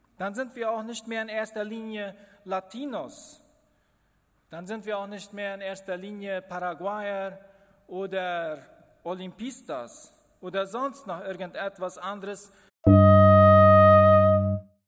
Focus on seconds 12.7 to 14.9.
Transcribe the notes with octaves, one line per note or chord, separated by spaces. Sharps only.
G2 D#5